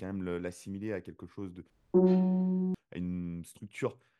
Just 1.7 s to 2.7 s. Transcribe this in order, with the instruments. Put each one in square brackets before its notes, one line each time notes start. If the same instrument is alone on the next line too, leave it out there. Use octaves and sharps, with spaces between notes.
[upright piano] F#3